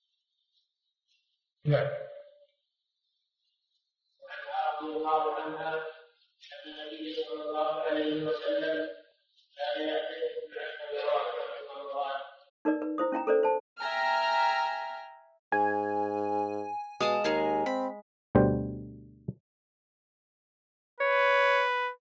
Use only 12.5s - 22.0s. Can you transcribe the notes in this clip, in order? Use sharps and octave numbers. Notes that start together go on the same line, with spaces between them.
D#4 A#4 B4 D5
B4
E4 C5 D#6
C#4 E4 G5 A#5
A4 A#4 C5 D5
C5 A5
E5 G5 G#5 A#5 F6
G#2 G#5
B2 G#3 F5 A5 D#6
D#2 D#4 G#4 A#4
C4 B5
D2 B2 D3 G3 C5
B4 C#5